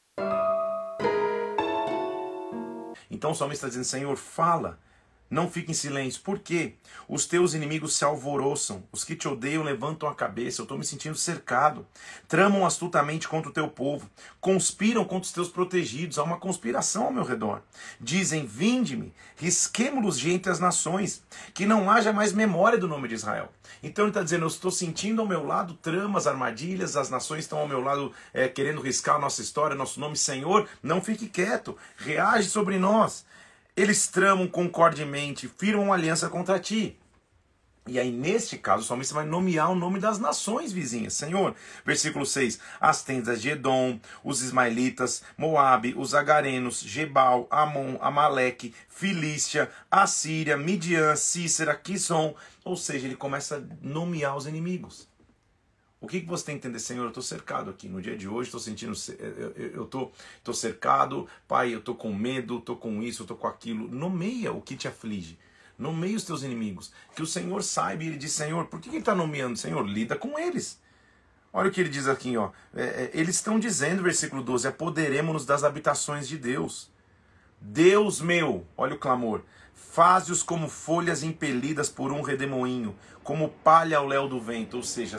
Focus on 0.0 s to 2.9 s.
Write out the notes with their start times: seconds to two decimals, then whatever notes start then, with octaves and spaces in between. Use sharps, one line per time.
0.18 G3 D5 E5 F5 C#6
0.31 D#6
1.00 G#3 G#4 A#4 D#5 B5
1.58 E4 F4 C#5 A5
1.87 F#4 F#5
2.52 A#3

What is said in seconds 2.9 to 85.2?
Então o salmista está dizendo: Senhor, fala. Não fique em silêncio. Por quê? Os teus inimigos se alvoroçam. Os que te odeiam levantam a cabeça. Eu estou me sentindo cercado. Tramam astutamente contra o teu povo. Conspiram contra os teus protegidos. Há uma conspiração ao meu redor. Dizem: Vinde-me, risquemo-los de entre as nações. Que não haja mais memória do nome de Israel. Então ele está dizendo: Eu estou sentindo ao meu lado tramas, armadilhas. As nações estão ao meu lado é, querendo riscar a nossa história, nosso nome. Senhor, não fique quieto. Reage sobre nós. Eles tramam concordemente, firmam aliança contra ti. E aí, neste caso, o salmista vai nomear o nome das nações vizinhas. Senhor, versículo 6: As tendas de Edom, os ismaelitas, Moabe, os agarenos, Gebal, Amon, Amaleque, Filístia, Assíria, Midian, Cícera, Quison. Ou seja, ele começa a nomear os inimigos. O que, que você tem que entender, Senhor? Eu estou cercado aqui. No dia de hoje, estou sentindo. Eu estou tô, cercado, Pai, eu estou com medo, estou com isso, estou com aquilo. Nomeia o que te aflige. Nomeia os teus inimigos. Que o Senhor saiba e ele diz: Senhor, por que, que ele está nomeando? Senhor, lida com eles. Olha o que ele diz aqui, ó. É, é, eles estão dizendo, versículo 12: apoderemos-nos das habitações de Deus. Deus meu, olha o clamor, Faze-os como folhas impelidas por um redemoinho, como palha ao léu do vento, ou seja,